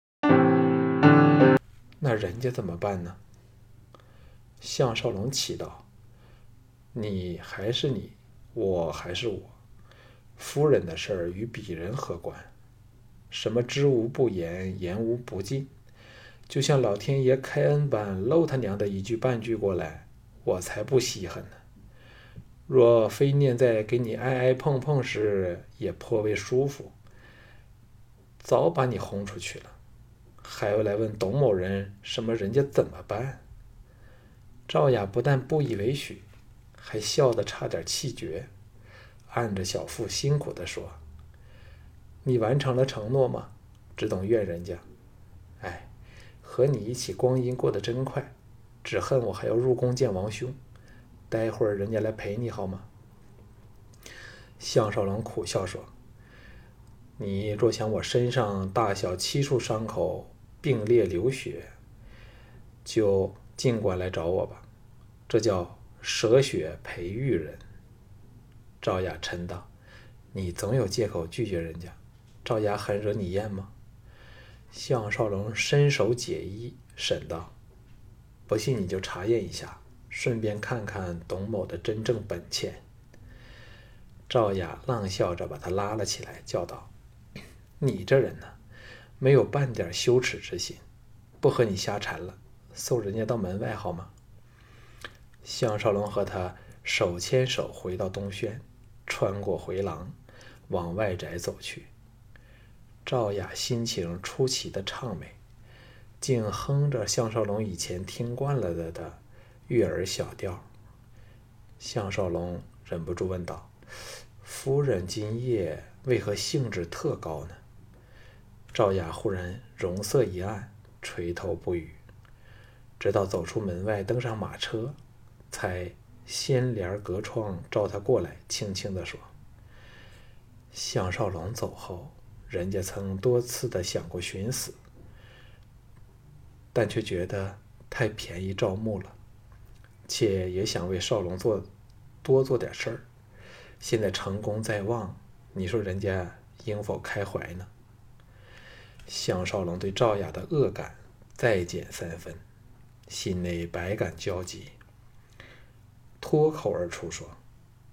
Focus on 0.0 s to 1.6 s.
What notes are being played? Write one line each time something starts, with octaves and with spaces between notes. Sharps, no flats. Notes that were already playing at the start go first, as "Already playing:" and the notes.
D4
A2 C3 E3 C4
A2 D3 E3 D4
C3 C4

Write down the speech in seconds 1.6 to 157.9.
：“那人家怎么办呢？”项少龙祈道：“你还是你，我还是我。”夫人的事儿与鄙人何关？什么知无不言，言无不尽，就像老天爷开恩般，漏他娘的一句半句过来，我才不稀罕呢。若非念在给你挨挨碰碰时也颇为舒服，早把你轰出去了，还要来问董某人什么人家怎么办？赵雅不但不以为许，还笑得差点气绝。按着小腹辛苦地说：“你完成了承诺吗？只懂怨人家。哎，和你一起光阴过得真快，只恨我还要入宫见王兄。待会儿人家来陪你好吗？”项少龙苦笑说：“你若想我身上大小七处伤口并列流血，就尽管来找我吧。这叫舍血培育人。”赵雅嗔道：“你总有借口拒绝人家，赵雅很惹你厌吗？”项少龙伸手解衣，审道：“不信你就查验一下，顺便看看董某的真正本钱。”赵雅浪笑着把他拉了起来，叫道：“你这人呢，没有半点羞耻之心，不和你瞎缠了，送人家到门外好吗？”项少龙和他手牵手回到东轩。穿过回廊，往外宅走去。赵雅心情出奇的畅美，竟哼着项少龙以前听惯了的的悦耳小调。项少龙忍不住问道：“夫人今夜为何兴致特高呢？”赵雅忽然容色一暗，垂头不语，直到走出门外，登上马车，才。掀帘隔窗召他过来，轻轻地说：“项少龙走后，人家曾多次的想过寻死，但却觉得太便宜赵牧了，且也想为少龙做多做点事儿。现在成功在望，你说人家应否开怀呢？”项少龙对赵雅的恶感再减三分，心内百感交集。脱口而出说